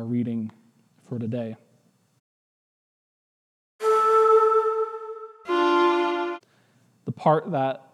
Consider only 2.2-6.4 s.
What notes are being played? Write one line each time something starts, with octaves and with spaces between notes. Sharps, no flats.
A4
D4 F4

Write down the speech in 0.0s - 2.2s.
reading for today.